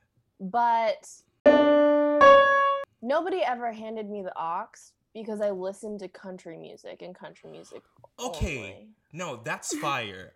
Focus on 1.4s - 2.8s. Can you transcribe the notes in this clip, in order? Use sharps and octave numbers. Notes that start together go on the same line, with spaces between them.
D4
C#5